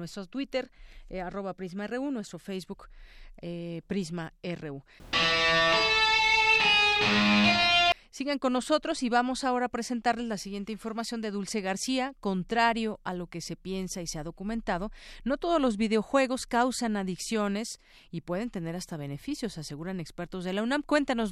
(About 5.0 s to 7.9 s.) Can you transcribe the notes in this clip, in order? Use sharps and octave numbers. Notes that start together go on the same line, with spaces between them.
E3
A4
G#4
G#2
F4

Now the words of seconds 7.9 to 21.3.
Sigan con nosotros y vamos ahora a presentarles la siguiente información de Dulce García. Contrario a lo que se piensa y se ha documentado, no todos los videojuegos causan adicciones y pueden tener hasta beneficios, aseguran expertos de la UNAM. Cuéntanos,